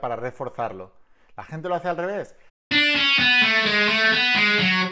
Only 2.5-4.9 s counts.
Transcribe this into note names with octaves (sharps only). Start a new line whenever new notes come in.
D4
C#4
B3
A3
G#3
A3
B3
G#3
F#3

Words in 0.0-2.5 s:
para reforzarlo. La gente lo hace al revés.